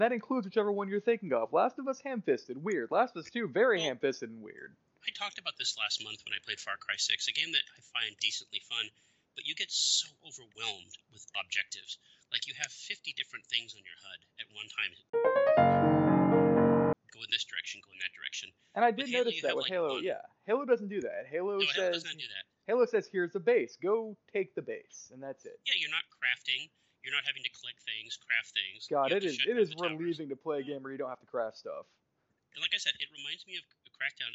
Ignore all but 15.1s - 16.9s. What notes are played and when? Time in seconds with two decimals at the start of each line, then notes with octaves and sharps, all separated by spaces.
15.13 A#4
15.24 C5
15.36 C#5
15.47 D#5
15.57 F#1 F5
15.82 D#3
16.07 F#2
16.32 A#3
16.57 F#1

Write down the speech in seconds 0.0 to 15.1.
That includes whichever one you're thinking of. Last of Us, ham-fisted, weird. Last of Us Two, very Well- ham-fisted and weird. I talked about this last month when I played Far Cry 6, a game that I find decently fun, but you get so overwhelmed with objectives. Like you have 50 different things on your HUD at one time.